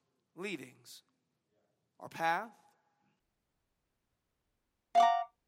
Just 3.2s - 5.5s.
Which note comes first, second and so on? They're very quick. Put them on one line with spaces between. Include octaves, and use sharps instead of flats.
F5 F#5 D6 A#5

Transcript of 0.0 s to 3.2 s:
leadings. Our path,